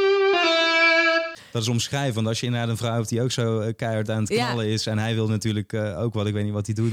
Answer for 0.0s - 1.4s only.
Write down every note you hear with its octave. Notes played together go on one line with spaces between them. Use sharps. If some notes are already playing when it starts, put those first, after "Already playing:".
Already playing: G4
F4
E4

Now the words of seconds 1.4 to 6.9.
dat eens omschrijven? Want als je inderdaad een vrouw hebt die ook zo eh, keihard aan het knallen is. En hij wil natuurlijk eh, ook wat. Ik weet niet wat hij doet.